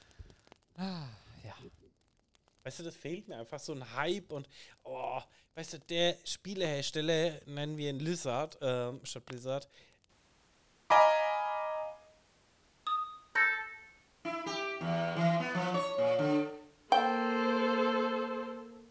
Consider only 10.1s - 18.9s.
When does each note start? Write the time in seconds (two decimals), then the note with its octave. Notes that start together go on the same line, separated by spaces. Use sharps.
10.90 D#5 F5 G#5 A#5 B5 D6
12.87 D#6
13.35 A4 G6 A#6 C#7
14.25 E4
14.46 G4
14.81 E2
15.16 E3
15.40 B3
15.55 F3
15.74 C#5
15.98 A#2
16.19 D3
16.92 A#3 A4 C5 G5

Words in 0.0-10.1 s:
Ah, ja. Weißt du, das fehlt mir einfach so ein Hype und, oh, weißt du, der Spielehersteller, nennen wir ihn Lizard, ähm, statt Blizzard,